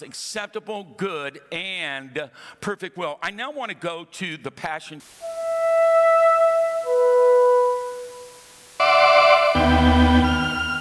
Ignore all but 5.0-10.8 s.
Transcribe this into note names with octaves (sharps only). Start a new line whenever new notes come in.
E5
B4
D5 E5 F#5 C6 D6
D#2 B3 G5
F6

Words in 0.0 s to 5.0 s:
acceptable, good, and perfect will. I now want to go to the Passion